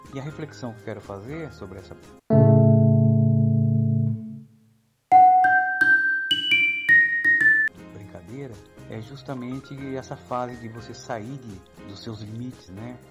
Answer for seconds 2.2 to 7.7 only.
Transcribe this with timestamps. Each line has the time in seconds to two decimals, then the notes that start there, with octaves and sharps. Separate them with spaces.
2.30 A2 C#3 A3
5.12 F#5
5.44 G6
5.81 G6
6.31 F#7
6.51 D7
6.89 A#6
7.25 A#6
7.41 A6